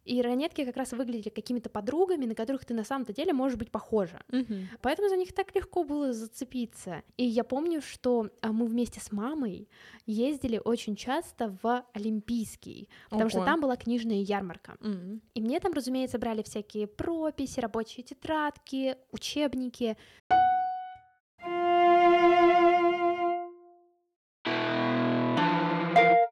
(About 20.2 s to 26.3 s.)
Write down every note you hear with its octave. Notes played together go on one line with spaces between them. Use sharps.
F#5
F4 F5
B2 E4
E3 F3 D4
A#4 F5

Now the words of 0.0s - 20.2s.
и ранетки как раз выглядели какими-то подругами, на которых ты на самом-то деле можешь быть похожа. Mm-hmm. Поэтому за них так легко было зацепиться. И я помню, что а, мы вместе с мамой ездили очень часто в Олимпийский, потому что там была книжная ярмарка. М. И мне там, разумеется, брали всякие прописи, рабочие тетрадки, учебники.